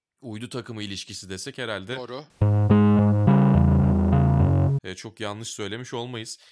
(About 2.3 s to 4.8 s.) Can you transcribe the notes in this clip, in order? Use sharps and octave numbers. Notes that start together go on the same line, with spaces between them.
G#2
G#2 G#3
G#2
C#3 G3
E2
E2
C#3
F#2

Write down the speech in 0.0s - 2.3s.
uydu takımı ilişkisi desek herhalde Doğru.